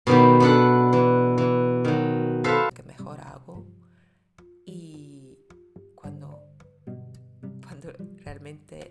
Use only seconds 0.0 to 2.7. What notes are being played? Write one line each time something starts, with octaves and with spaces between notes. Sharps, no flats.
B2 D#3 F#3 B3 G4
B3 D4 A4 B4 F#5
E3
E3
D#3 F#3
A4 B4 C5 E5 F5